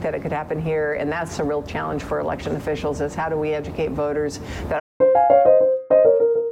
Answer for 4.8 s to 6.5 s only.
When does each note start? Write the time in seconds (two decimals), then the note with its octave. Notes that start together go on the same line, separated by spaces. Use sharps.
5.00 C5
5.15 F5 G#5
5.30 C#5 F5
5.45 C5 D#5
5.61 C5
5.90 C5 D#5
6.05 A#4 C#5
6.20 A#4
6.35 A#4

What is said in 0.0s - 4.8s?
that it could happen here. And that's a real challenge for election officials: is how do we educate voters that